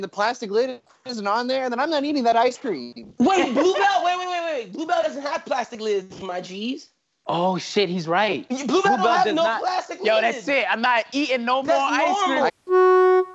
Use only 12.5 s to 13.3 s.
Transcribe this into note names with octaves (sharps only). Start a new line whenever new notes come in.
F#4